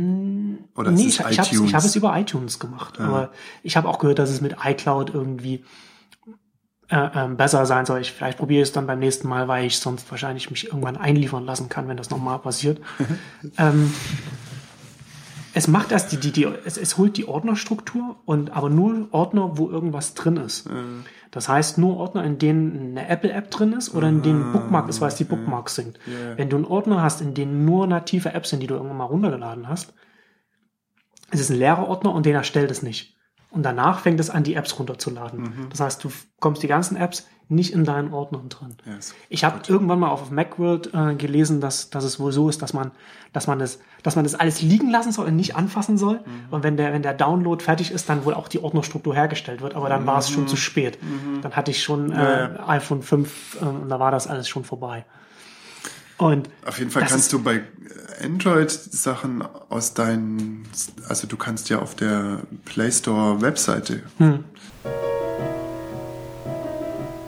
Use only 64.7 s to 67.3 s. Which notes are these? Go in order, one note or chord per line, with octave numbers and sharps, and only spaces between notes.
B2 A#4 C#5
A#4 C#5
E4
B2 E4
B2
B2 E4
D#4
E4
G4
B2 E4